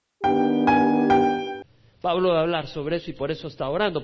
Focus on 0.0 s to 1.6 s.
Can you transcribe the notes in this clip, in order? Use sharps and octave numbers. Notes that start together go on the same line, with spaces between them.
D#3 B3 D4 G4 G5
G#5
G5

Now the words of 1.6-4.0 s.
Pablo va a hablar sobre eso y por eso está orando.